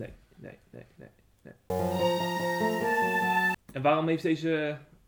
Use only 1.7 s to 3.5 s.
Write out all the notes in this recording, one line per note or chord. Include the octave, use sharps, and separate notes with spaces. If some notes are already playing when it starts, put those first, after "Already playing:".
Already playing: F#2
F3
A#5
F3
F3
F3
A3
A#3 A5
F#3
F#3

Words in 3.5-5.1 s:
En waarom heeft deze